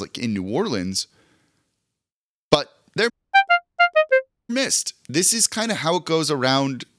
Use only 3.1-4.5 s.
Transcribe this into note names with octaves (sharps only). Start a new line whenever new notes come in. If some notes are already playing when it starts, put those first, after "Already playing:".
G5
F5
F5
D#5
C5